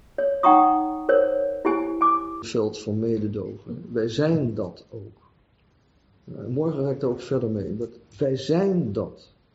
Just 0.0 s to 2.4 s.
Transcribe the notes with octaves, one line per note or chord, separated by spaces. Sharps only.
C#5
D#4 F#5 G5 A#5 C#6 D#6
A#4 C5 C#5
E4 G4 G#5
G#5 D6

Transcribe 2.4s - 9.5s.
veld van mededogen. Wij zijn dat ook. Nou, morgen ga ik daar ook verder mee. Dat, wij zijn dat.